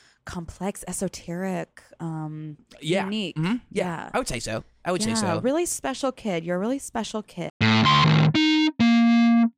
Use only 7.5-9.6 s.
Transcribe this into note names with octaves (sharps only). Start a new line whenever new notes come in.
A2
D2 C6
A2 D#3
D#4
A#3